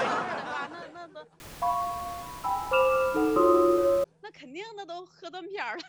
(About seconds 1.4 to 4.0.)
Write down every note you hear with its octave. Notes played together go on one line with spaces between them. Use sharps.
F5 B5 C#6
G5 G#5 B5 E6
C5 B5 D6 F6 E7 F7
D#4 A4 F#5
F4 F#4 C#5 C6 D#6 E6
C#5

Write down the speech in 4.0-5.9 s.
那肯定那都喝断片儿了。